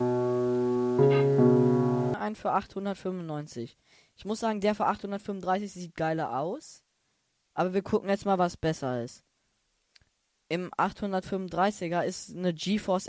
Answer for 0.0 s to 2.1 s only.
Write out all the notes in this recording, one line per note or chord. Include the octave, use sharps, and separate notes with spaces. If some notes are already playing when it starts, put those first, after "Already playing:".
Already playing: B2
C#3
B2